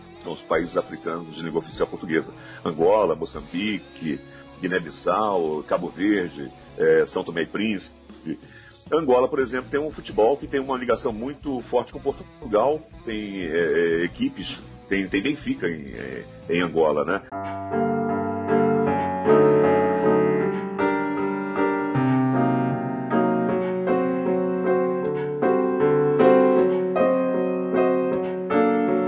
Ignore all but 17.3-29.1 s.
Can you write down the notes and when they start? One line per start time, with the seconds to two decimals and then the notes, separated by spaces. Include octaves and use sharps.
17.32 G2
17.71 D3 G3 A#3
18.09 G2
18.48 D3 G3 A#3
18.87 F#2
19.25 D3 F#3 A3 D#4
19.63 F#2
20.02 D3 F#3 A3 D#4
20.40 G3
20.79 D4 G4 A#4
21.17 G3
21.56 D4 G4 A#4
21.95 C3
22.33 F#3 A#3 D#4
22.71 C3
23.10 F#3 A#3 D#4
23.49 F#3
23.87 C4 F#4 C5
24.26 F#3
24.64 C4 F#4 C5
25.03 D3
25.42 G3 C4 F#4 C5
25.80 D3
26.19 G3 C4 F#4 C5
26.56 F#3
26.96 C4 F#4 C5 D#5
27.34 F#3
27.73 C4 F#4 C5 D#5
28.11 F#3
28.50 A#3 D4 A4
28.88 F#3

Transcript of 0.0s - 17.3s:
Os países africanos de língua oficial portuguesa. Angola, Moçambique, Guiné-Bissau, Cabo Verde, eh, São Tomé e Príncipe. Angola, por exemplo, tem um futebol que tem uma ligação muito forte com Portugal, tem eh, eh, equipes, tem, tem Benfica em, eh, em Angola, né?